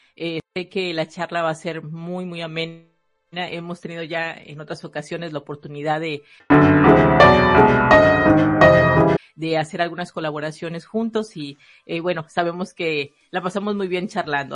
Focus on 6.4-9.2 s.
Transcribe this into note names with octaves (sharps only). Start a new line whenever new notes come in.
G1 F#2 D3
D2 C3 E3 G#3
E2 B2 F#3 D5
C2 B2 G#3
G#1 F#2 D3 D#5
A#1 G#2 D#3
F1 F2 C3 E3 D#5
C#3 E3 G3